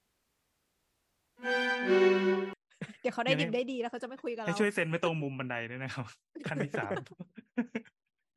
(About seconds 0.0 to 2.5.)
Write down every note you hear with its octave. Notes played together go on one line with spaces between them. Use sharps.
B3 G5
G3 F#4